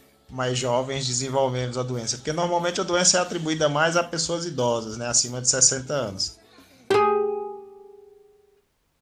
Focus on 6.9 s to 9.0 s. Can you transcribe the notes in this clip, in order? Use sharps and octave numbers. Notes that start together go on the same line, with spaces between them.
G4 G#4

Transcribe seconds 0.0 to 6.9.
mais jovens desenvolvemos a doença. Porque normalmente a doença é atribuída mais a pessoas idosas, né? Acima de 60 anos.